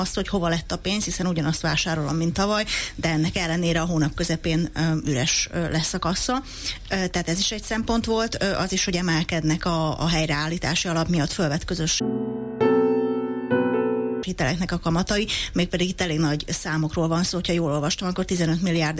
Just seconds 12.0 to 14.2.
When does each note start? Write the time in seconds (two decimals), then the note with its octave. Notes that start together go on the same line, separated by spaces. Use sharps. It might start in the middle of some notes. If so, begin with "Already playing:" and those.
Already playing: C2 B2 A3 F#4
12.60 B2 F#3 C4 A4
13.51 B2 F#3 C4 B4
13.73 A4